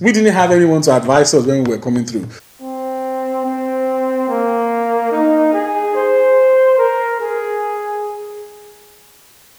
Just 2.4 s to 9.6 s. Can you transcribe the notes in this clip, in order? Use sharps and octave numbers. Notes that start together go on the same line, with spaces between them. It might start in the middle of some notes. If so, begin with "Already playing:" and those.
C4
C4
A#3
D#4
G#4
C5
A#4
G#4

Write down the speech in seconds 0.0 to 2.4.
We didn't have anyone to advise us when we were coming through.